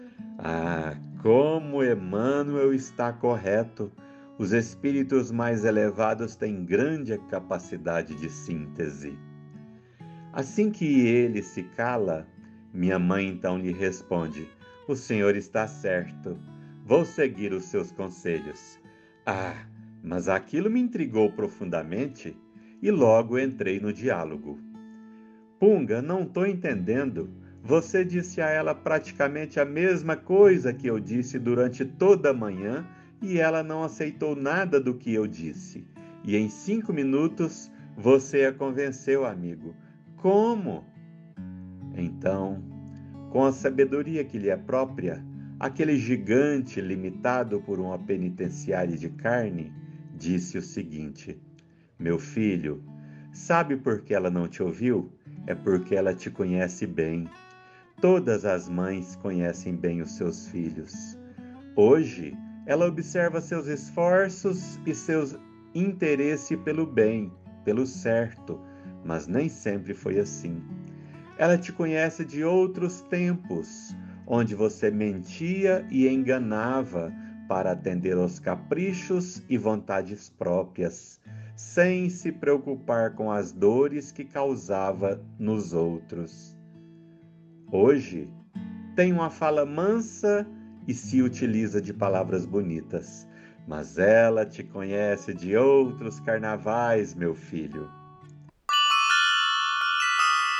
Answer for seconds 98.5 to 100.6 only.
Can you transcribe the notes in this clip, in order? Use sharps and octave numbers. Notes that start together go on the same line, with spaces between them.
D6 F#6 A6 D#7 F#7
C#6 E6 D#7
F6 F#6 A6 G7
F6
F6 B6 E7
D#6 F6 E7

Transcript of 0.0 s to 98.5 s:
Ah, como Emmanuel está correto! Os espíritos mais elevados têm grande capacidade de síntese. Assim que ele se cala, minha mãe então lhe responde: O senhor está certo. Vou seguir os seus conselhos. Ah, mas aquilo me intrigou profundamente e logo entrei no diálogo. Punga, não estou entendendo. Você disse a ela praticamente a mesma coisa que eu disse durante toda a manhã e ela não aceitou nada do que eu disse. E em cinco minutos você a convenceu, amigo. Como? Então, com a sabedoria que lhe é própria, aquele gigante limitado por uma penitenciária de carne disse o seguinte: Meu filho, sabe por que ela não te ouviu? é porque ela te conhece bem. Todas as mães conhecem bem os seus filhos. Hoje, ela observa seus esforços e seus interesse pelo bem, pelo certo, mas nem sempre foi assim. Ela te conhece de outros tempos, onde você mentia e enganava para atender aos caprichos e vontades próprias sem se preocupar com as dores que causava nos outros. Hoje, tem uma fala mansa e se utiliza de palavras bonitas, mas ela te conhece de outros carnavais, meu filho.